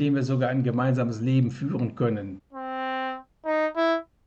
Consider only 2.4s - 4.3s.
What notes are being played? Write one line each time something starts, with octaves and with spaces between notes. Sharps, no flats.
C4
D#4
E4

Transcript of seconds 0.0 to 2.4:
dem wir sogar ein gemeinsames Leben führen können,